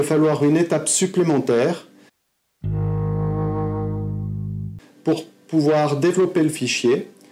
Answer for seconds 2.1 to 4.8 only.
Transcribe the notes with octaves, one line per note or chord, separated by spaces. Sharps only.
G#1 D#3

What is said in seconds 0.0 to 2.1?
falloir une étape supplémentaire